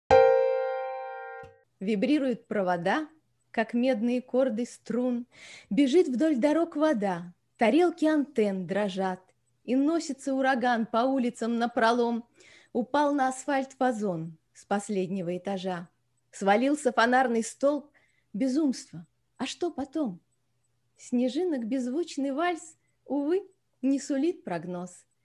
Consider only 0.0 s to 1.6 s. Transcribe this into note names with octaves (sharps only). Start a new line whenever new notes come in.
A#4 C5 G5